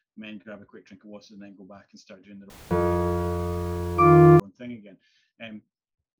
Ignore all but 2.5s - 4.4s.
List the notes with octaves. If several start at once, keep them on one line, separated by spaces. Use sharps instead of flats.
F2
D#3 F4 D6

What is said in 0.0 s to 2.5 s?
Men grab a quick drink of water and then go back and start doing their